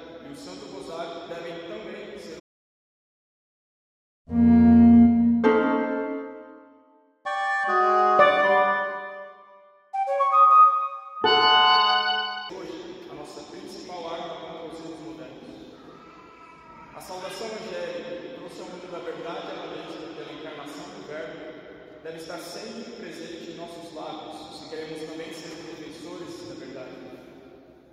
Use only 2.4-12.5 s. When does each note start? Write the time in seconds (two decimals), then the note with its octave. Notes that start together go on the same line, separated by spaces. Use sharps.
4.31 F2 A#3
5.44 C#4 D#4 A4 C5
7.26 D5 G5 C#6
7.68 G#3 F#4 G#4
8.19 D5 F#5
8.43 G3 C6
9.93 G5
10.07 C#5
10.19 C#6
10.32 D#6
10.50 D#6
11.24 G#3 A4 F#5